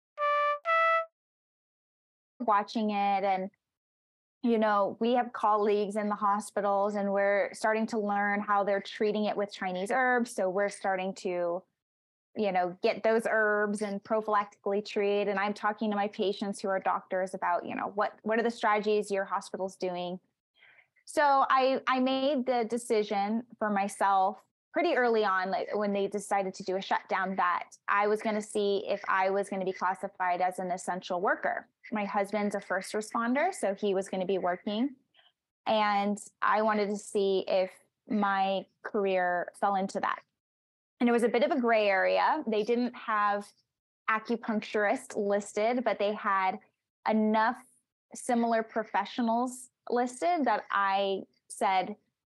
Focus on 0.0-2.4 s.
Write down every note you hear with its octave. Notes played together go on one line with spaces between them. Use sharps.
D5
E5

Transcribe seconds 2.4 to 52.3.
watching it. And you know, we have colleagues in the hospitals, and we're starting to learn how they're treating it with Chinese herbs. So we're starting to you know get those herbs and prophylactically treat and i'm talking to my patients who are doctors about you know what what are the strategies your hospital's doing so i i made the decision for myself pretty early on like when they decided to do a shutdown that i was going to see if i was going to be classified as an essential worker. My husband's a first responder so he was going to be working. And i wanted to see if my career fell into that. And it was a bit of a gray area. They didn't have acupuncturists listed, but they had enough similar professionals listed that I said,